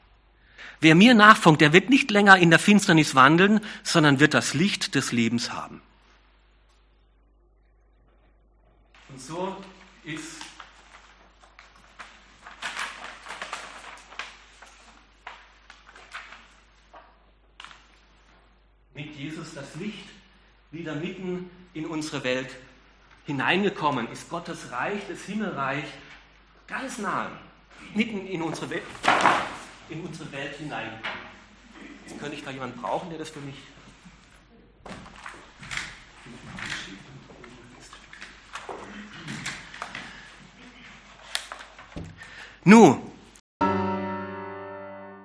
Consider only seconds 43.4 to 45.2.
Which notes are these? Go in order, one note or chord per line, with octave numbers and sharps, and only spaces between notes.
G2 F#3 G3 D4 A#5 E6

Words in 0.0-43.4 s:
Wer mir nachfolgt, der wird nicht länger in der Finsternis wandeln, sondern wird das Licht des Lebens haben. Und so ist mit Jesus das Licht wieder mitten in unsere Welt hineingekommen, ist Gottes Reich, das Himmelreich, ganz nah, mitten in unsere Welt, in unsere Welt hineingekommen. Jetzt könnte ich da jemanden brauchen, der das für mich. Nun,